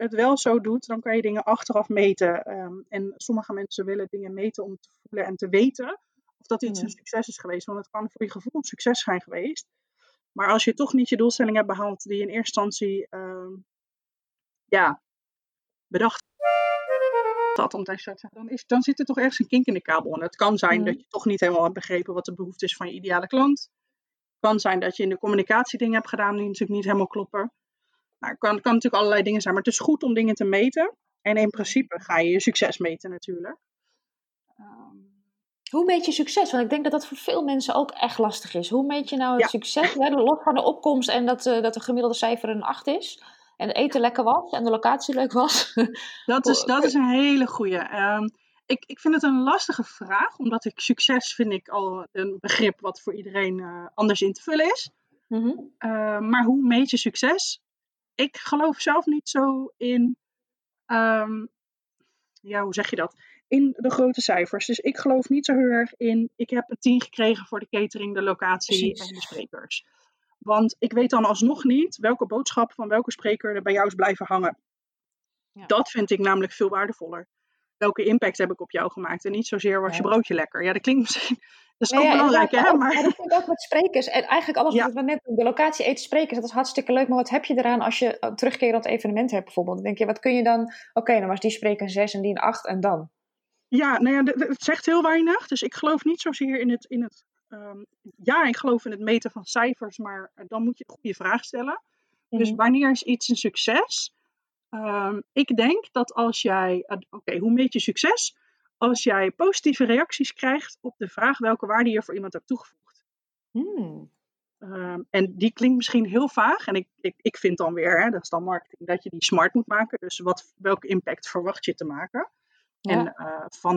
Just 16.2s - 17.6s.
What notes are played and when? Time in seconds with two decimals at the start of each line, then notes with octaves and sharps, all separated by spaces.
16.41 D5 F5
16.87 C5 D#5
16.99 C5
17.12 A#4
17.22 A4
17.35 A#4